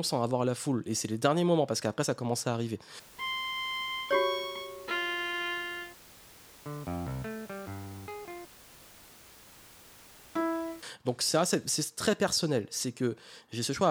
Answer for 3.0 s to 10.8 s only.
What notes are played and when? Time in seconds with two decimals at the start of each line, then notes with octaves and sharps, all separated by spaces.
3.19 C6
4.11 F#4 G4 C#5 C#6
4.88 F4
6.66 D3
6.87 F2
7.07 C2
7.24 A3
7.50 G3
7.67 G2
8.08 G#4
8.28 F4
10.35 E4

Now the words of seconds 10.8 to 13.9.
Donc ça, c'est très personnel. C'est que j'ai ce choix.